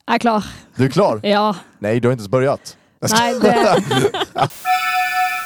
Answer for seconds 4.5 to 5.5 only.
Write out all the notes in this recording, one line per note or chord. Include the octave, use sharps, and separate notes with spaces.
F#5 E6 A6 D7 D#7